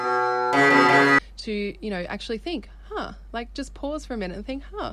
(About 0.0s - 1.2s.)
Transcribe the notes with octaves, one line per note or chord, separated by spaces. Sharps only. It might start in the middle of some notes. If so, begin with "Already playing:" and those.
Already playing: B2
C#3
B2
C#3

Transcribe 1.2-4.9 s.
to you know actually think huh like just pause for a minute and think huh